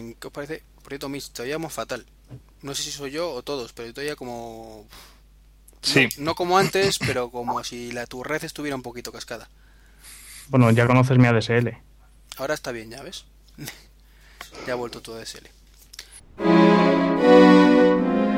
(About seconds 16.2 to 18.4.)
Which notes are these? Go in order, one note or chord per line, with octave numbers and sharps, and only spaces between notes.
F3 G#3 C#4 E4
F#3 B3 D4 F#4 B4
G#3 C4 F4